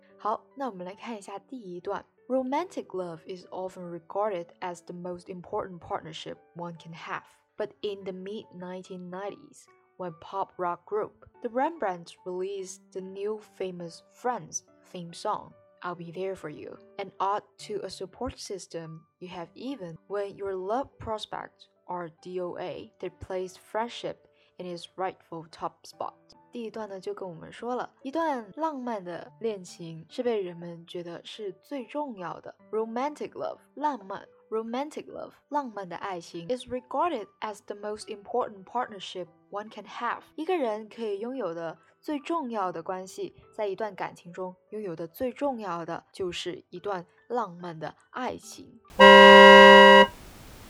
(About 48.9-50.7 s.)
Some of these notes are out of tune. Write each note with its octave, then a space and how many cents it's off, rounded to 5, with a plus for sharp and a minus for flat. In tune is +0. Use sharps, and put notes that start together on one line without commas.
G3 +30 C5 +25 B5 -45